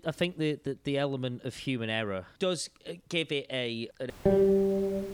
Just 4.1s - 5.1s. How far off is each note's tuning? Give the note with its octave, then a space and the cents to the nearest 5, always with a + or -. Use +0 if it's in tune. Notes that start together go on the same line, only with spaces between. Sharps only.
G3 -5